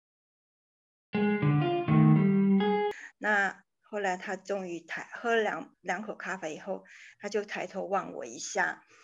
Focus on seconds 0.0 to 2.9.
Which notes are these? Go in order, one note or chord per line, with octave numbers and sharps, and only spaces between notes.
G#3
D3
F4
D#3 A3
G3
G#4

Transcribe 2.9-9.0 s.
那后来他终于抬喝了两两口咖啡以后，他就抬头望我一下，